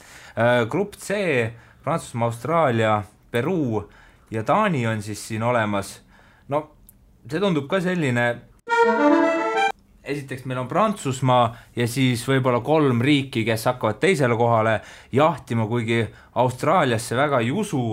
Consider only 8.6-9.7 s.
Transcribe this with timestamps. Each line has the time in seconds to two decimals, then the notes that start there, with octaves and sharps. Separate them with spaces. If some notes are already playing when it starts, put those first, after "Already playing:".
8.69 A#4
8.85 A3
8.97 D4
9.10 E4
9.22 E5
9.37 A4
9.55 G5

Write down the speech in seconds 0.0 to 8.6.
uh,, grupp C, Prantsusmaa, Austraalia, Peruu ja Taani on siis siin olemas. no see tundub ka selline,